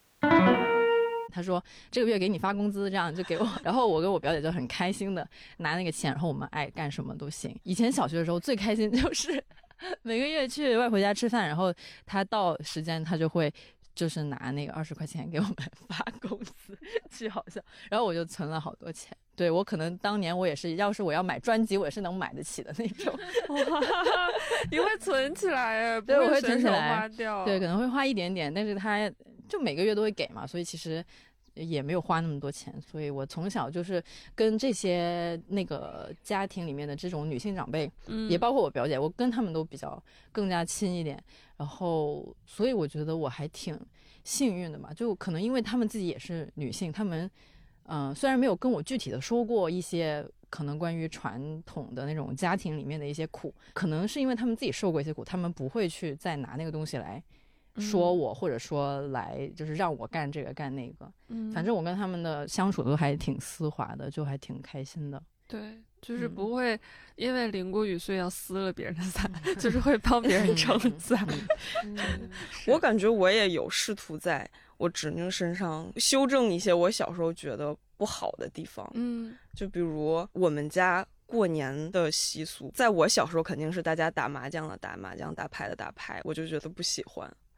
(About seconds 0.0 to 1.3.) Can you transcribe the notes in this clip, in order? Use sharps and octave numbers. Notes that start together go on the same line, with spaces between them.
D4
E4
F#3
B3
A#4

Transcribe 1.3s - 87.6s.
他说这个月给你发工资，这样就给我。然后我跟我表姐就很开心的拿那个钱，然后我们爱干什么都行。以前小学的时候最开心就是每个月去外婆家吃饭，然后他到时间他就会。就是拿那个二十块钱给我们发工资，巨好笑。然后我就存了好多钱。对我可能当年我也是，要是我要买专辑，我也是能买得起的那种。你会存起来，对，我会存起来花掉。对，可能会花一点点，但是他就每个月都会给嘛，所以其实。也没有花那么多钱，所以我从小就是跟这些那个家庭里面的这种女性长辈，嗯，也包括我表姐，我跟他们都比较更加亲一点。然后，所以我觉得我还挺幸运的嘛，就可能因为他们自己也是女性，他们嗯，虽然没有跟我具体的说过一些可能关于传统的那种家庭里面的一些苦，可能是因为他们自己受过一些苦，他们不会去再拿那个东西来。说我或者说来就是让我干这个干那个，嗯，反正我跟他们的相处都还挺丝滑的，就还挺开心的。对，就是不会因为淋过雨所以要撕了别人的伞， 就是会帮别人撑伞。我感觉我也有试图在我侄女身上修正一些我小时候觉得不好的地方。嗯，就比如我们家过年的习俗，在我小时候肯定是大家打麻将的打麻将，打牌的打牌，我就觉得不喜欢。